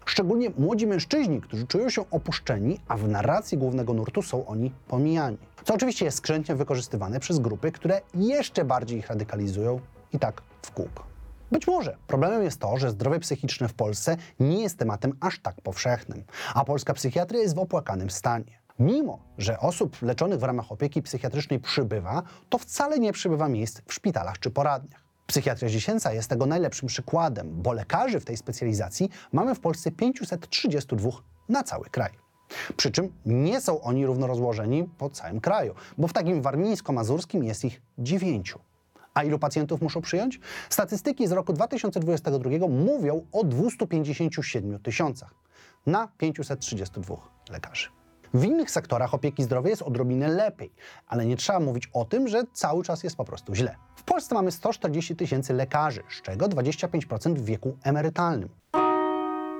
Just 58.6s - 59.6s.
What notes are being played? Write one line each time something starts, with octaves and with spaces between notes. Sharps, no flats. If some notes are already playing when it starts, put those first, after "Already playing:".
D#4 F#4 D#5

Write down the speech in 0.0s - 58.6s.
Szczególnie młodzi mężczyźni, którzy czują się opuszczeni, a w narracji głównego nurtu są oni pomijani. Co oczywiście jest skrzętnie wykorzystywane przez grupy, które jeszcze bardziej ich radykalizują i tak w kółko. Być może problemem jest to, że zdrowie psychiczne w Polsce nie jest tematem aż tak powszechnym, a polska psychiatria jest w opłakanym stanie. Mimo, że osób leczonych w ramach opieki psychiatrycznej przybywa, to wcale nie przybywa miejsc w szpitalach czy poradniach. Psychiatria dziecięca jest tego najlepszym przykładem, bo lekarzy w tej specjalizacji mamy w Polsce 532 na cały kraj. Przy czym nie są oni równo rozłożeni po całym kraju, bo w takim warmińsko-mazurskim jest ich dziewięciu. A ilu pacjentów muszą przyjąć? Statystyki z roku 2022 mówią o 257 tysiącach na 532 lekarzy. W innych sektorach opieki zdrowia jest odrobinę lepiej, ale nie trzeba mówić o tym, że cały czas jest po prostu źle. W Polsce mamy 140 tysięcy lekarzy, z czego 25% w wieku emerytalnym.